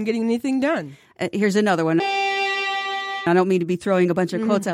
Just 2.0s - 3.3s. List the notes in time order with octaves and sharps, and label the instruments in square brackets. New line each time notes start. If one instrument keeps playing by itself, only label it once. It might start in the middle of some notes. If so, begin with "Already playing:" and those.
Already playing: [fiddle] G4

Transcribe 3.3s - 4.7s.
I don't mean to be throwing a bunch of quotes Mm-hmm.